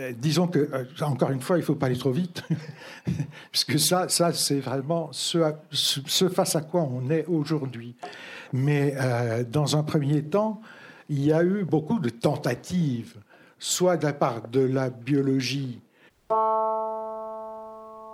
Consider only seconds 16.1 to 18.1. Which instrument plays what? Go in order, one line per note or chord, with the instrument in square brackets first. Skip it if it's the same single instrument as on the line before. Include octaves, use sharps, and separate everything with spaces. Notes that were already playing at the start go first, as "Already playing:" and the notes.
[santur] A3